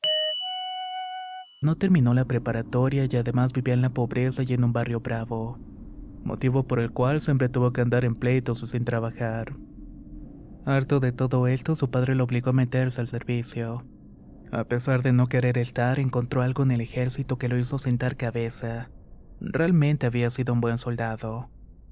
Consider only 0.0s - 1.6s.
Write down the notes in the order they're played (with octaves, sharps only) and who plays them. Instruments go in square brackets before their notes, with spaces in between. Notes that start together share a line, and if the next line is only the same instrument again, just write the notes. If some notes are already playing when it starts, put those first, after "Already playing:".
[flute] D#5 [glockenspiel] F#7
[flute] F#5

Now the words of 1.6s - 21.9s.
no terminó la preparatoria y además vivía en la pobreza y en un barrio bravo, motivo por el cual siempre tuvo que andar en pleitos o sin trabajar. Harto de todo esto, su padre lo obligó a meterse al servicio. A pesar de no querer estar, encontró algo en el ejército que lo hizo sentar cabeza. Realmente había sido un buen soldado.